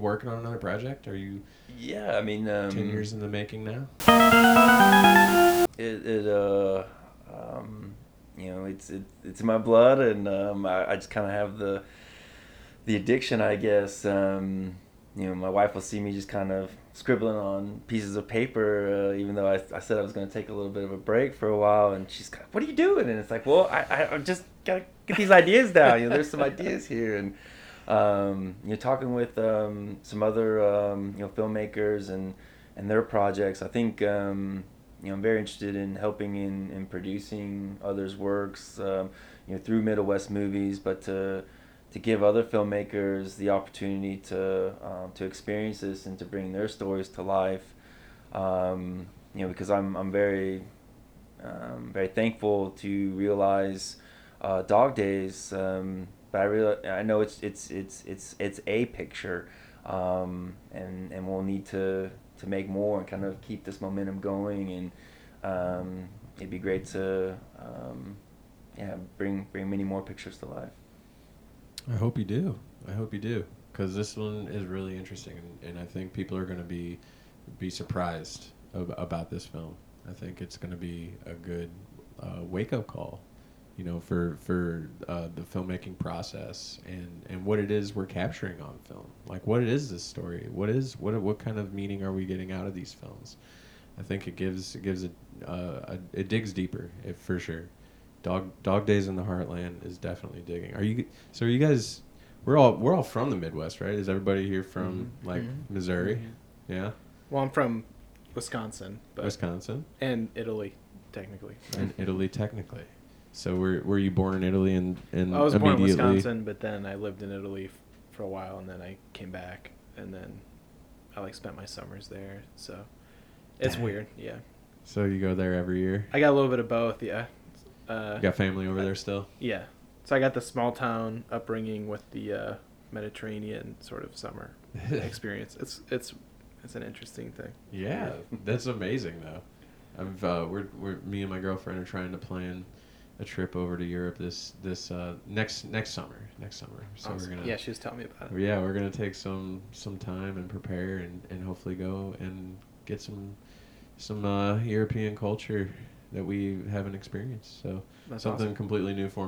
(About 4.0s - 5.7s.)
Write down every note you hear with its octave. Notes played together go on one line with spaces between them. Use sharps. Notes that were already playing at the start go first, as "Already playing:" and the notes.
A#3 D#5
E5
A#3 F5
F#5
B3 E5
F#5
G3 G5
G#5
F4 G#5
A5
F4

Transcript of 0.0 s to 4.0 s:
working on another project? Are you yeah, I mean, um, ten years in the making now?